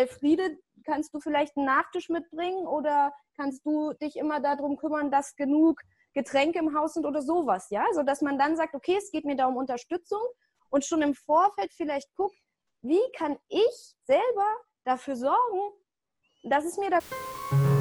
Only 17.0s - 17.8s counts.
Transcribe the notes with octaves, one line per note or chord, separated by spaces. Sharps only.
C5
C#6
C#3
A#1